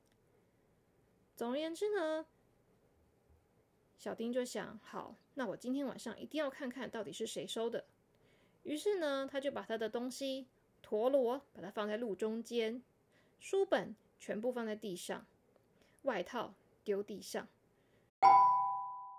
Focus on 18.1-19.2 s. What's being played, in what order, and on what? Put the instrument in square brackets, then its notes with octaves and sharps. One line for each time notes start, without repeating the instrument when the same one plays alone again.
[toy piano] G5 G#5 B5